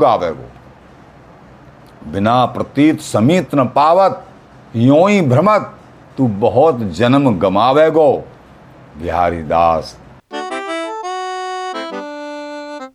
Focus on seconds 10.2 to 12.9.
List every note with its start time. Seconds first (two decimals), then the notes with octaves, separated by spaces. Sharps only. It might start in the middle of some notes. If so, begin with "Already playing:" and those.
10.33 A3 D4 F#4
10.50 C4 E4 G4
10.68 E4
10.85 A4
11.03 F#4
11.74 A3 C4 E4
11.91 G3 B3 D4
12.79 C4